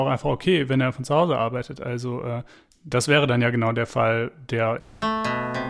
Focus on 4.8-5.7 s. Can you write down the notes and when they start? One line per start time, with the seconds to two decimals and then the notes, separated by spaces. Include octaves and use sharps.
5.02 A3
5.24 B2
5.54 C3